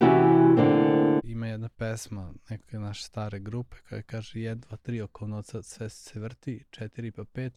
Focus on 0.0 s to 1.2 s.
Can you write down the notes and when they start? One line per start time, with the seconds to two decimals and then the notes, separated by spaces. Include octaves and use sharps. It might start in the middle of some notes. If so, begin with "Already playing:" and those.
0.01 C3 E3 C#4 E4 F#4 G4
0.57 A2 D3 A#3 C4